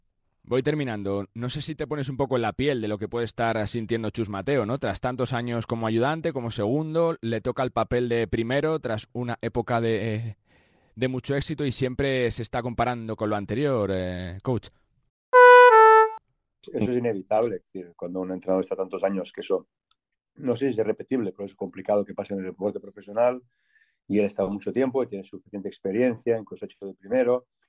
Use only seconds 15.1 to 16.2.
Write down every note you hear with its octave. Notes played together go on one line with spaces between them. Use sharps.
B4
A4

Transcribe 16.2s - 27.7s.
Eso es inevitable, es decir, cuando un entrenador está tantos años, que eso no sé si es repetible, pero es complicado que pase en el deporte profesional y él ha estado mucho tiempo y tiene suficiente experiencia, incluso ha hecho de primero